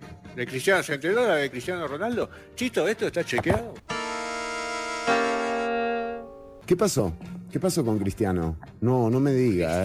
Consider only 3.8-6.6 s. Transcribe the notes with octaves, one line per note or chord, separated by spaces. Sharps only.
A#3 D#4 E4 A4 F5
A#3 C#4 G4 A4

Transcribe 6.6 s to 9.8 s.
¿Qué pasó? ¿Qué pasó con Cristiano? No, no me diga.